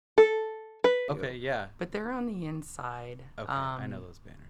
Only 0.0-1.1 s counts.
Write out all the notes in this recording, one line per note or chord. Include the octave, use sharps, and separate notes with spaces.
A4
B4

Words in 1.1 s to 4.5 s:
okay, yeah. But they're on the inside. Okay, I um, know those banners.